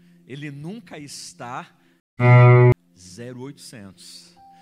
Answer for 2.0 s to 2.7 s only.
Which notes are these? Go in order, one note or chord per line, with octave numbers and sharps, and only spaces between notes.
B2